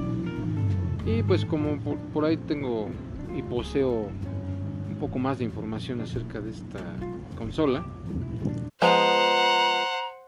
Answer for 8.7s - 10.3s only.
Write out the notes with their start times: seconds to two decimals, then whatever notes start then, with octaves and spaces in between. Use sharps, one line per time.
8.82 F3 G#3 B3 C5 F#5 A#5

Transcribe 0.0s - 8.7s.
Y pues como por, por ahí tengo y poseo un poco más de información acerca de esta consola,